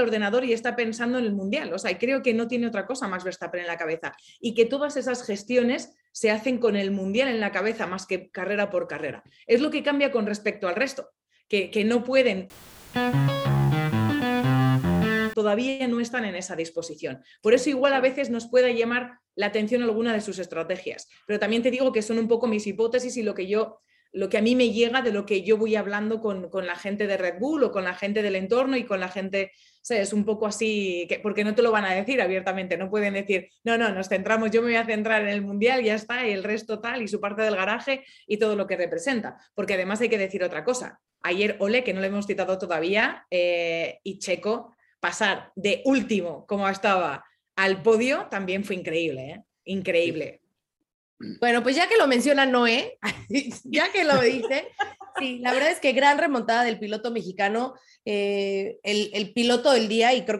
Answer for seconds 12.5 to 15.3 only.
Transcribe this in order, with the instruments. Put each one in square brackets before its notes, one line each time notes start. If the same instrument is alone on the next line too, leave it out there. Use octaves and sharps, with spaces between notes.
[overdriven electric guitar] B3
C#3
C#5
C#2
D#3
A2
D4
B3
C3
F2
A3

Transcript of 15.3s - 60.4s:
todavía no están en esa disposición. Por eso igual a veces nos puede llamar la atención alguna de sus estrategias. Pero también te digo que son un poco mis hipótesis y lo que yo lo que a mí me llega de lo que yo voy hablando con, con la gente de Red Bull o con la gente del entorno y con la gente, es un poco así, que, porque no te lo van a decir abiertamente, no pueden decir, no, no, nos centramos, yo me voy a centrar en el Mundial, ya está, y el resto tal, y su parte del garaje y todo lo que representa. Porque además hay que decir otra cosa. Ayer Ole, que no lo hemos citado todavía, eh, y Checo, pasar de último como estaba al podio también fue increíble, ¿eh? increíble. Bueno, pues ya que lo menciona Noé, ya que lo dice, sí, la verdad es que gran remontada del piloto mexicano, eh, el, piloto del día, y creo